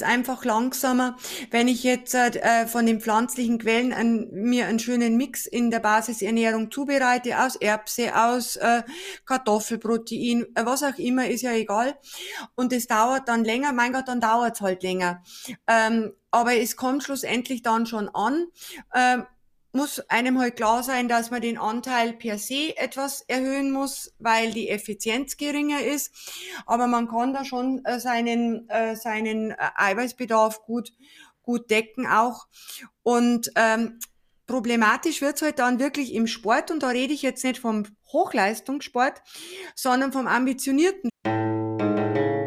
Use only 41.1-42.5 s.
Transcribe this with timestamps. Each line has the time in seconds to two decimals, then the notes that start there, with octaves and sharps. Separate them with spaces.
41.25 A2
41.79 G#2
41.97 A2
42.15 C#3